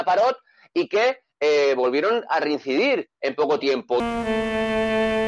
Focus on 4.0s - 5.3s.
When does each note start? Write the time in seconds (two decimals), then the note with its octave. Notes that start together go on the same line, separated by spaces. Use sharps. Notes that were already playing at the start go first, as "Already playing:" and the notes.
Already playing: A#3
4.25 A3